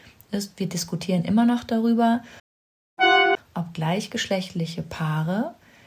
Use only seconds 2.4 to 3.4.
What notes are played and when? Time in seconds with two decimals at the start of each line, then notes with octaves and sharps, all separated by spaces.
3.00 F4 G4 F#5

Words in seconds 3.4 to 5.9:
ob gleichgeschlechtliche Paare